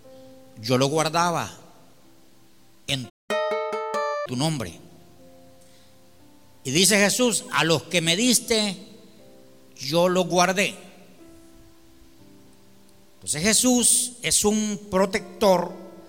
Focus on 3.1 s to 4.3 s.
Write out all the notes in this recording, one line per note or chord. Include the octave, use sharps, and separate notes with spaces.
A4 D#5
A4
A4
D5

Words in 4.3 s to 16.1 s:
tu nombre. Y dice Jesús, a los que me diste, yo lo guardé. Entonces Jesús es un protector,